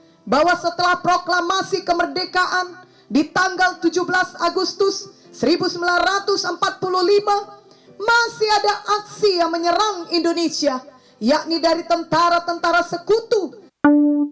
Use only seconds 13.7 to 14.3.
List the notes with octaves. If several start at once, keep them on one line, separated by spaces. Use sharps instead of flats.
D4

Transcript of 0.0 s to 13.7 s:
Bahwa setelah proklamasi kemerdekaan di tanggal 17 Agustus 1945 masih ada aksi yang menyerang Indonesia yakni dari tentara-tentara sekutu